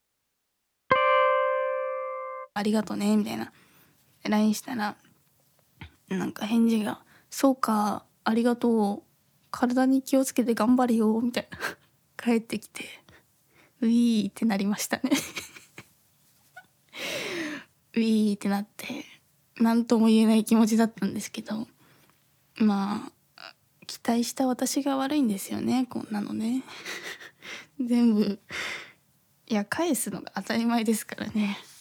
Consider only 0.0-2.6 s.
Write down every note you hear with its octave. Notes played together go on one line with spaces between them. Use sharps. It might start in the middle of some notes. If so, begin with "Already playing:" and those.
C5 D5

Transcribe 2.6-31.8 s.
ありがとね。みたいな。LINE したら なんか返事が「そうかありがとう。体に気をつけて頑張れよ」みたいな。帰ってきてウィーってなりましたね。ウィーってなって何とも言えない気持ちだったんですけどまあ期待した私が悪いんですよね。こんなのね。全部いや返すのが当たり前ですからね。